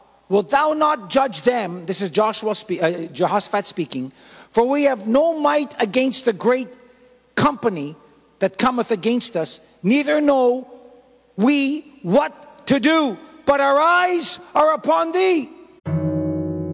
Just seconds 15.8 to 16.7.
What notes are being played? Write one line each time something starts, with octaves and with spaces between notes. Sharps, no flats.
F#2 D#3 E3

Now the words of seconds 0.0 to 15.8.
wilt thou not judge them? This is Joshua spe- uh, Jehoshaphat speaking. For we have no might against the great company that cometh against us, neither know we what to do, but our eyes are upon thee.